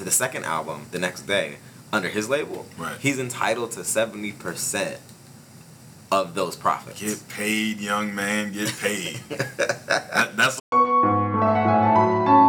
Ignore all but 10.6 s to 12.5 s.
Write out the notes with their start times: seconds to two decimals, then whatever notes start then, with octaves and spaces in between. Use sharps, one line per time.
10.72 B3 C#6
11.03 G#2
11.34 A3
11.42 E5
11.55 F#5
11.65 A2 G#5
11.82 A5
11.95 F#3 B5
12.26 C#4 A5